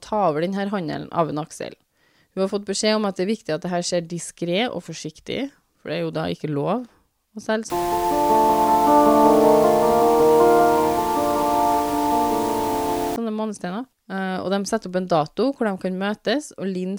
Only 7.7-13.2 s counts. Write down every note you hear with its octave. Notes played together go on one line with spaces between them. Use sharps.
F3
A4
D4
A3
F3
A4
D4
A3
D#3
D#3
F4
A#3
D#3
D#3
F4
A#3
F3
A4
D4
A#3
F3
A4
D4
A#3
A2
A2
C4
F3